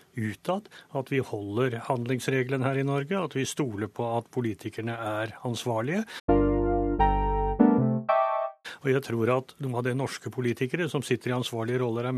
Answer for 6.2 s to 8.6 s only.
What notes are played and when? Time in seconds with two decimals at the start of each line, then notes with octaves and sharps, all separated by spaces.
6.28 G1 D4 F4 A#4 F5
6.99 G1 A4 G5 A#5
7.59 G3 A3 B3 D4 A#4
7.78 C3 A3
8.09 D#5 E5 G5 A5 C#6 D6